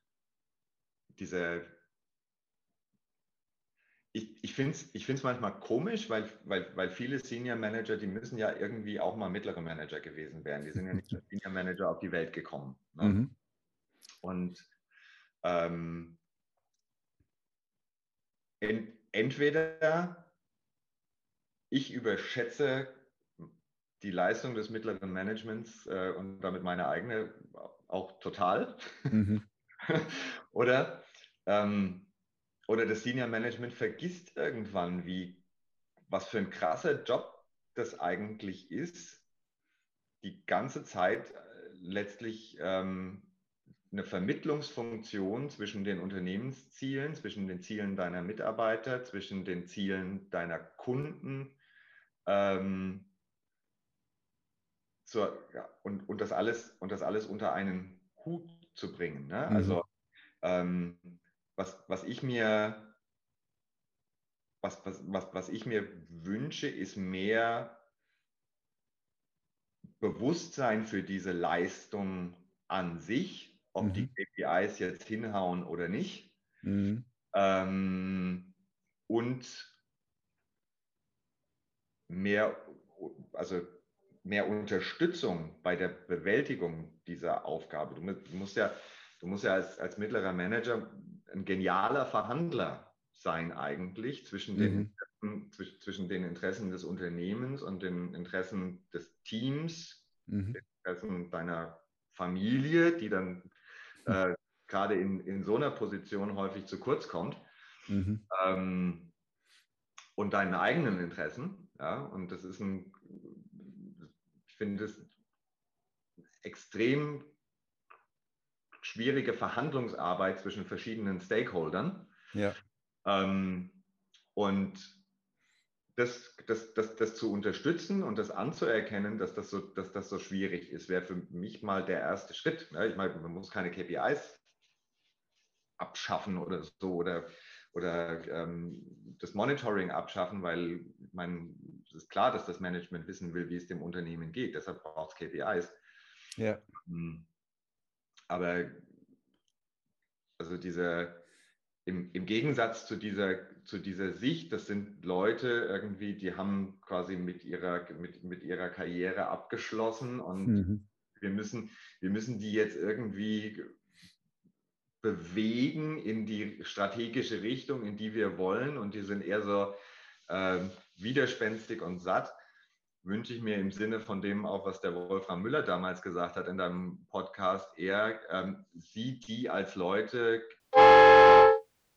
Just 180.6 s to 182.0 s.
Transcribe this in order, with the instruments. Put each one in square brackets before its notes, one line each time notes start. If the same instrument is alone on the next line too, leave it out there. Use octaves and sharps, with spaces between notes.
[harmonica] A4 C5 G#5